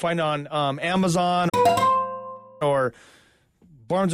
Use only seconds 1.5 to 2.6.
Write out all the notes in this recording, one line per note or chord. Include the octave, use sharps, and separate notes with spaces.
B4
F5
C5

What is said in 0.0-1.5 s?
find on um, Amazon